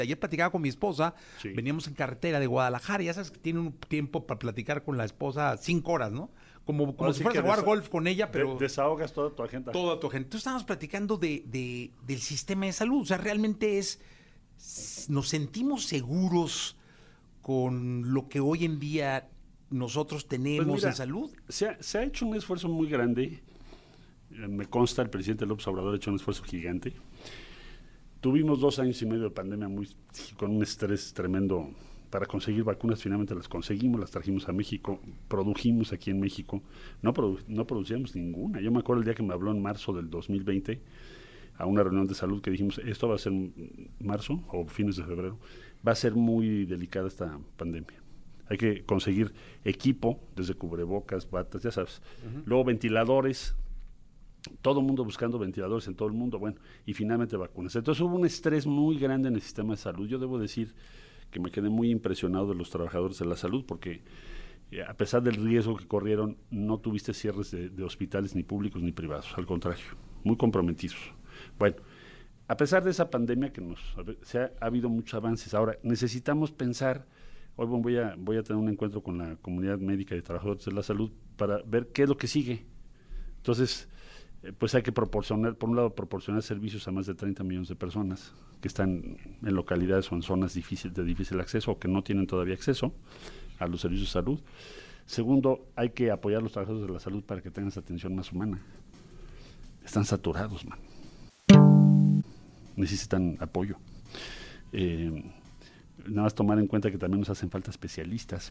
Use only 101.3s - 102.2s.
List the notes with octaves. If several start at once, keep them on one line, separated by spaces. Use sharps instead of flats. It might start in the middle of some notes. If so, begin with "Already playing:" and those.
D3 G3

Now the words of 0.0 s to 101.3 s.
Ayer platicaba con mi esposa, Sí. veníamos en carretera de Guadalajara, ya sabes que tiene un tiempo para platicar con la esposa cinco horas, ¿no? Como, si fueras a jugar golf con ella, pero de- desahogas toda tu agenda. toda tu gente. Entonces estábamos platicando de, de- del sistema de salud. O sea, realmente es, nos sentimos seguros con lo que hoy en día nosotros tenemos Pues mira, en salud. Se ha, se ha hecho un esfuerzo muy grande. Me consta, el presidente López Obrador ha hecho un esfuerzo gigante. Tuvimos dos años y medio de pandemia muy, con un estrés tremendo para conseguir vacunas. Finalmente las conseguimos, las trajimos a México, produjimos aquí en México. No, produ- no producíamos ninguna. Yo me acuerdo el día que me habló en marzo del 2020 a una reunión de salud que dijimos, esto va a ser en marzo o fines de febrero, va a ser muy delicada esta pandemia. Hay que conseguir equipo, desde cubrebocas, batas, ya sabes. Luego ventiladores, todo mundo buscando ventiladores en todo el mundo, bueno, y finalmente vacunas. Entonces hubo un estrés muy grande en el sistema de salud. Yo debo decir que me quedé muy impresionado de los trabajadores de la salud porque eh, a pesar del riesgo que corrieron, no tuviste cierres de, hospitales ni públicos ni privados, al contrario, muy comprometidos. Bueno, a pesar de esa pandemia que nos ha habido muchos avances, ahora necesitamos pensar Hoy voy a, voy a tener un encuentro con la comunidad médica y trabajadores de la salud para ver qué es lo que sigue. Entonces, eh, pues hay que proporcionar, por un lado, proporcionar servicios a más de 30 millones de personas que están en localidades o en zonas difícil, de difícil acceso o que no tienen todavía acceso a los servicios de salud. Segundo, hay que apoyar a los trabajadores de la salud para que tengan esa atención más humana. Están saturados, man.